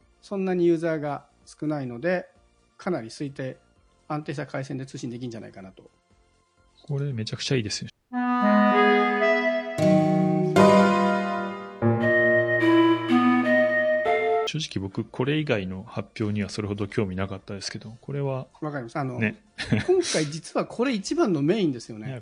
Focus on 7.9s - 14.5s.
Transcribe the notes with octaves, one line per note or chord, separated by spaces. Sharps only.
B3
G#3
G#4
E5
D#3 F#3
A#2 G3 F4 B4 D#5
A#2
D#5
E4
B3
D#5
A4 F5